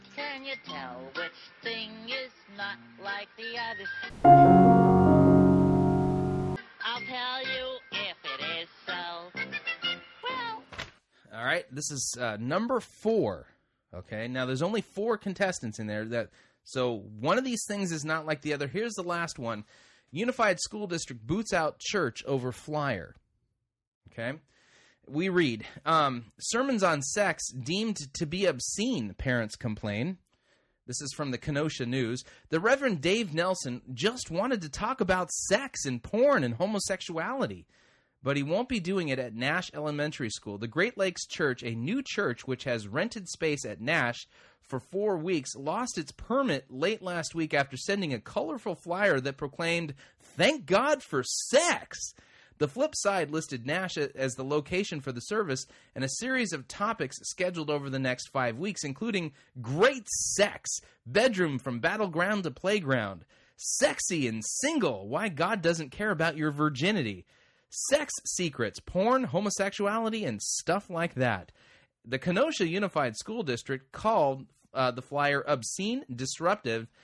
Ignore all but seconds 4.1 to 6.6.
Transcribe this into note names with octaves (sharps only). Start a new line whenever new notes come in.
C#3 F4 F5
F#3
A#3
F#2
C#3 D#4 D#5
F#3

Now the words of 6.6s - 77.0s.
I'll tell you if it is so. All right, this is uh, number four. Okay, now there's only four contestants in there. That so one of these things is not like the other. Here's the last one: Unified School District boots out church over flyer. Okay, we read um, sermons on sex deemed to be obscene. Parents complain. This is from the Kenosha News. The Reverend Dave Nelson just wanted to talk about sex and porn and homosexuality but he won't be doing it at Nash Elementary School. The Great Lakes Church, a new church which has rented space at Nash for four weeks, lost its permit late last week after sending a colorful flyer that proclaimed, Thank God for sex! The flip side listed Nash as the location for the service and a series of topics scheduled over the next five weeks, including great sex, bedroom from battleground to playground, sexy and single, why God doesn't care about your virginity, sex secrets, porn, homosexuality, and stuff like that. The Kenosha Unified School District called uh, the flyer obscene, disruptive,